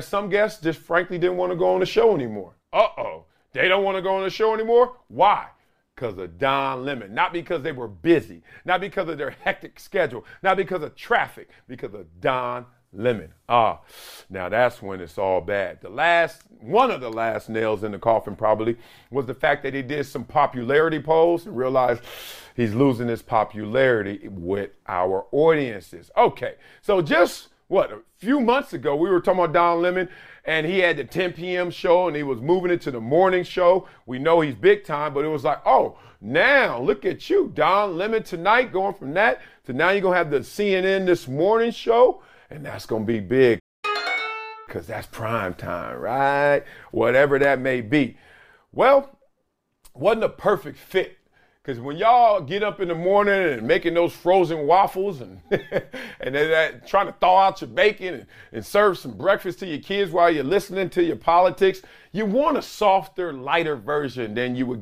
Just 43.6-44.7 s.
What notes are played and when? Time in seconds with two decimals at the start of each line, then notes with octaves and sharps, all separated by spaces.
43.84 G#4
43.95 F5
44.06 F#5
44.17 A4